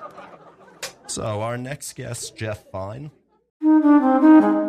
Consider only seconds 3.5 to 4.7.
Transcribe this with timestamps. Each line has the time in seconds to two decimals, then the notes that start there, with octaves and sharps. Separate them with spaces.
3.62 D#4
3.82 D4
4.01 C4
4.21 D#4
4.41 G#3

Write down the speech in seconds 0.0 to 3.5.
So, our next guest, Jeff Fine,